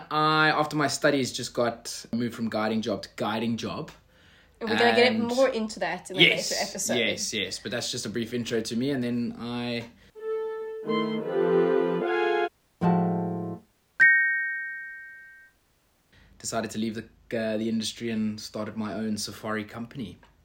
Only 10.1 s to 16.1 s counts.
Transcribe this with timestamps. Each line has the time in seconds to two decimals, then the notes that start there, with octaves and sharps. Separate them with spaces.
10.20 A4
10.86 D#3 A3 E4 C6
11.23 F3 C4 G4 A4 B4
12.02 F4 G#4 A4 F5 F#5 G#5
12.81 A2 F3 G#3 F#4 D#5 A5
14.00 G6 A#6 C#7